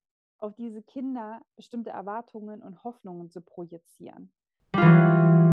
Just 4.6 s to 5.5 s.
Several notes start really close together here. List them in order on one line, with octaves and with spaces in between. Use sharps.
G3 F4 E3 F#3